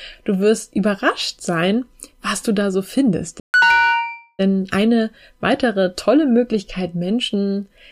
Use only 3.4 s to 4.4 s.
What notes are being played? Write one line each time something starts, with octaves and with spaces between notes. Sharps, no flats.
F#6
A#5
D7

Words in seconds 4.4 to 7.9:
Denn eine weitere tolle Möglichkeit, Menschen